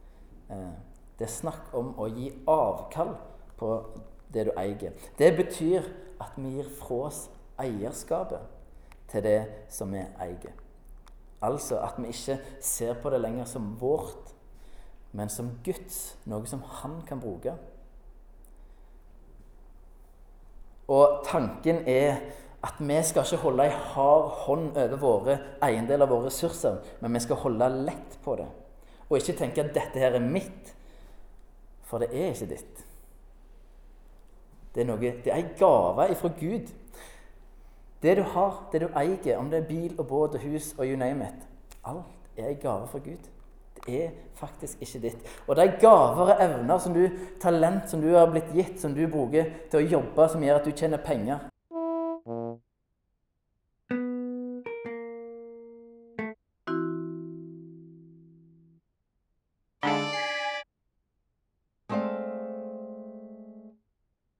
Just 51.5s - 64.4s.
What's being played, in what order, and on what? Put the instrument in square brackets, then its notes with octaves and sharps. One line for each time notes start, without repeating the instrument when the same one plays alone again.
[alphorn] E4
A#2
[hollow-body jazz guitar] B3
A#4
A#3
A3
[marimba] E3 C4 E4 F#4
[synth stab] D3 G#3 A4 [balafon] D4 D#4 F5 [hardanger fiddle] D5
[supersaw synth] G#5 B6 [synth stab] C7
[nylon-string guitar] G#3 A3 C4 C5 D5 F5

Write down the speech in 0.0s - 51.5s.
Eh, det er snakk om å gi avkall på det du eier. Det betyr at vi gir fra oss eierskapet til det som vi eier. Altså at vi ikke ser på det lenger som vårt, men som Guds, noe som Han kan bruke. Og tanken er at vi skal ikke holde ei hard hånd over våre eiendeler, våre ressurser, men vi skal holde lett på det. Og ikke tenke at 'dette her er mitt', for det er ikke ditt. Det er, noe, det er ei gave ifra Gud. Det du har, det du eier, om det er bil og båt og hus og you name it Alt er ei gave fra Gud. Det er faktisk ikke ditt. Og er gaver og evner, som du, talent som du har blitt gitt, som du bruker til å jobbe, som gjør at du tjener penger.